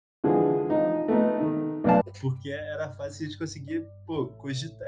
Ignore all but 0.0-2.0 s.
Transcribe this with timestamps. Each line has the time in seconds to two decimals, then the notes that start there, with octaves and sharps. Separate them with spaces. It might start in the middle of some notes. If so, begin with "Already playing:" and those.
0.24 D3 E3 F3 G#3 G#4
0.70 F3 D#4
1.08 A3 B3 D#4
1.40 D#3
1.84 B1 A#3 B3 D5 F5 A5